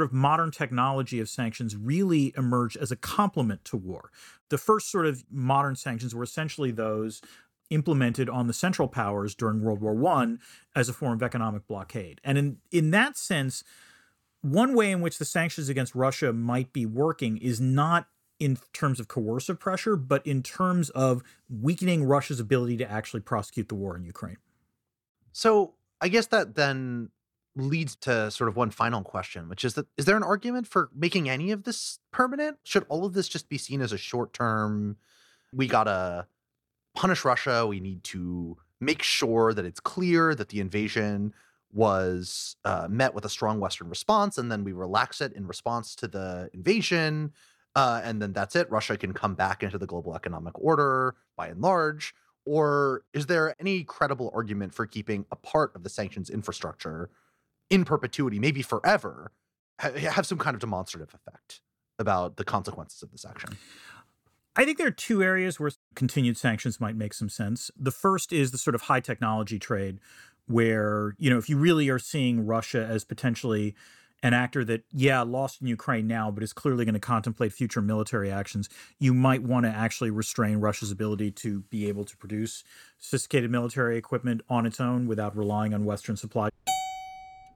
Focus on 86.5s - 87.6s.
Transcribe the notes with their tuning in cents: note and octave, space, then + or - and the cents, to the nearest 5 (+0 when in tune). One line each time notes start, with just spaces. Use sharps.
F#5 +35